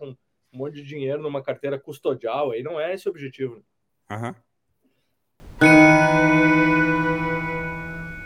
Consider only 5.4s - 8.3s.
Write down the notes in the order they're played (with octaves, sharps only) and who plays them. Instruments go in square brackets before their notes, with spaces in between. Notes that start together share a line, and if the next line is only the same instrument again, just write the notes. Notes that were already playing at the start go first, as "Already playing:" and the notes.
[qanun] D#3 [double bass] E3 [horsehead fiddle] B4 [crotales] F#6 C#7 D#7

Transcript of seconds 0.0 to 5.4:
com um monte de dinheiro numa carteira custodial, aí não é esse o objetivo. Uhum.